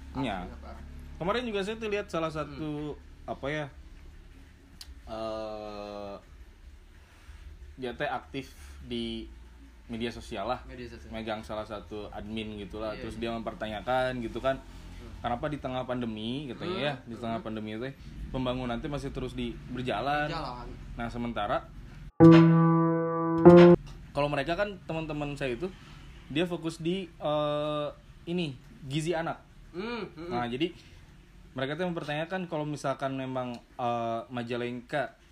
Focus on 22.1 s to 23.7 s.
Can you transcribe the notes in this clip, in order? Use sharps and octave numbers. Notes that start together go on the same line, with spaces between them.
E3
F3